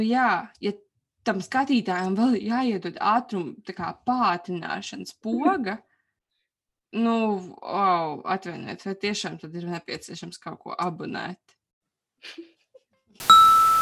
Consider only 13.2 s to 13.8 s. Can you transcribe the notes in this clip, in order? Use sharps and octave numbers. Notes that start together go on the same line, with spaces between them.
E6